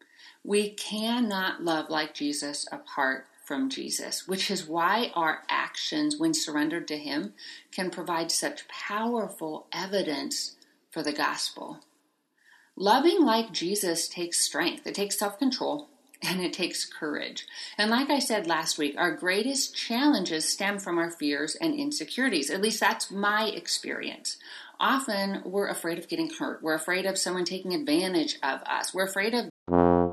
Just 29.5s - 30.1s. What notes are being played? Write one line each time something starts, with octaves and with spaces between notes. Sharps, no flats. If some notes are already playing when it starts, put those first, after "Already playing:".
F2